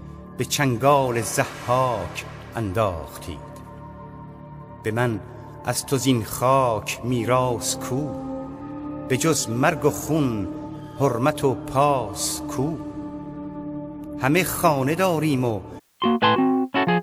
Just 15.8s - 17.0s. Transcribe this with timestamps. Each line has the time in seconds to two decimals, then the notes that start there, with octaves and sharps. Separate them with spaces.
16.02 A#3 F#4 C6
16.22 A2 B4 G#5 A5 C6
16.36 C4 F#4
16.74 C#4 E4 F#4 A4
16.87 F3 G#4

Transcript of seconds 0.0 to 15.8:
به چنگال زحاک انداختید. به من از تو زین خاک میراث کو؟ به جز مرگ و خون حرمت و پاس کو. همه خانه داریم و